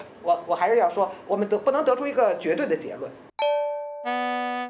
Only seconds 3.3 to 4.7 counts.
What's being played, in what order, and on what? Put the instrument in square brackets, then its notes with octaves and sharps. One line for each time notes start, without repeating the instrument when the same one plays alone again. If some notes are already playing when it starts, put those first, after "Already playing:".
[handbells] D5 A5
[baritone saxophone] B3